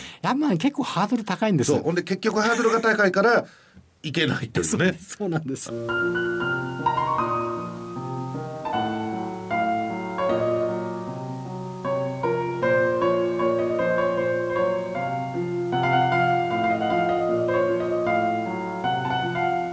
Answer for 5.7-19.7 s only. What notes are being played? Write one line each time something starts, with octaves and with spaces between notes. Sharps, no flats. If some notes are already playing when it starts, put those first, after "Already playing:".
Already playing: A#2
F6
F3
F#6
C3 F6
D#3
A#5
C6
C#6
A#2 D#6
F3
C3
D#3
A5
A2 F#5
F#3
A2 F5
F#3
C#5
A#2 D#5
F#3
C3
F#3
C3 C#5
F3 A#4
A#2 C5
F3 C#5
A#2 C#5
D#5
F3 C5
C#5
A#2 C5
C5
F#3 C#5
C3 F5
F3
C3 F#5
F5
F#5
F3 F5
A2 F5
F5
D#5
F#5
F3 F5
D#5
A#2
C5
C#5
F3
D#5
A2 F5
F#3
C3 F#5
A5
F#5
F3
F5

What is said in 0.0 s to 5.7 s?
やっぱり結構ハードル高いんです。ほんで結局ハードルが高いからいけないというね。そうなんです。